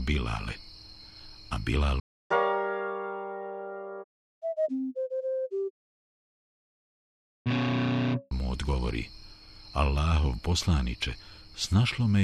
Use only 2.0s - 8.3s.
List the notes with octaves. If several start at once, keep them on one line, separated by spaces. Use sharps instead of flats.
G3 A#4 C#5 F5
E5
D#5
C4
C5
C5
C5
G4
B2 C#4